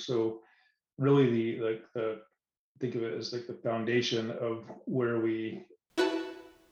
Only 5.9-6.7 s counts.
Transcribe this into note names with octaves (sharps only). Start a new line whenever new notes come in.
E4 F#4 B4 E5 A5